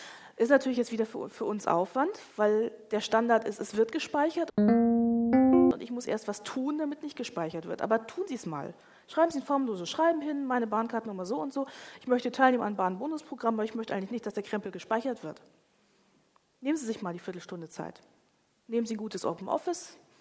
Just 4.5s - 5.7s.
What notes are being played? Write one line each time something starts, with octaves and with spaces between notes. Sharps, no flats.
G#3
A#3
C4
F4